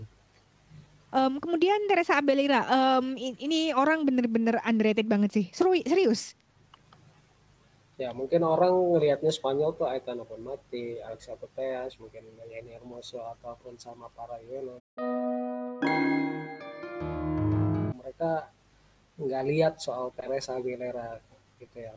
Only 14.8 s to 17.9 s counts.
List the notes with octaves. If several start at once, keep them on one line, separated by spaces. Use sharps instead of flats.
B3 D#5
D#3 C#4 F4 G5 G#6 C7
D5
F4
D#2
G#2
E1
G#3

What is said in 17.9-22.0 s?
Mereka nggak lihat soal Teresa Aguilera gitu ya.